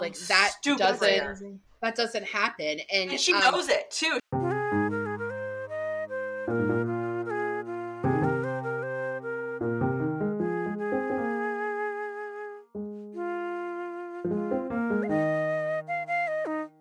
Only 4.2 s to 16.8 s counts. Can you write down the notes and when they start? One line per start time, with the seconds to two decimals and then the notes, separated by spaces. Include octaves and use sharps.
4.32 C3
4.41 F4
4.52 G#4
4.72 G#2
4.91 A#4
5.06 G#4
5.18 A#4
5.30 C5
5.69 D#5
6.09 C5
6.47 A#2 A#4 C5
6.58 G#2
6.69 A#2
6.86 F4
7.26 A#4
7.30 G#4
7.66 F4
8.04 C3 G#4
8.13 D#3
8.22 C3 A#4
8.44 C5
8.63 A#4
8.83 C5
9.23 A#4
9.61 A#2 A#4
9.81 C3
10.00 D#3
10.20 G#3
10.39 F3 G#4
10.66 G#3
10.79 G#4
10.92 C4
11.10 C4
11.17 A#3
12.75 G#3
13.14 F4
14.24 F3
14.31 G#3 F4
14.51 C4
14.70 A#3 A#4
14.90 G#3
15.03 F5
15.09 D#3 D#5
15.88 F5
16.07 F5
16.28 D#5
16.46 D#4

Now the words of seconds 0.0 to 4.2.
Like that Stupid doesn't rare. that doesn't happen, and, and she um, knows it too.